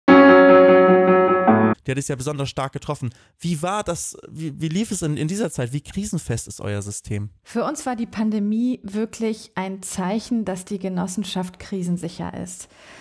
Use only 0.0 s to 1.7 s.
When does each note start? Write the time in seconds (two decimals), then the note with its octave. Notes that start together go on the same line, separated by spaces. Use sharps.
0.08 F#3 C#4
0.28 F#3
0.49 F#3
0.68 F#3
0.88 F#3
1.07 F#3
1.28 F#3
1.47 A2